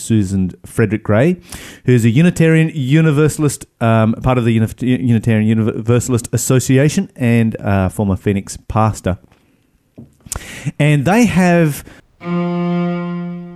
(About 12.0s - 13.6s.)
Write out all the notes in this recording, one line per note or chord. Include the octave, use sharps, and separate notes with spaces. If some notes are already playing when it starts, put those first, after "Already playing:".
F3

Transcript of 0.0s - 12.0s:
Susan Frederick Gray, who's a Unitarian Universalist, um, part of the Unitarian Universalist Association, and uh, former Phoenix pastor. And they have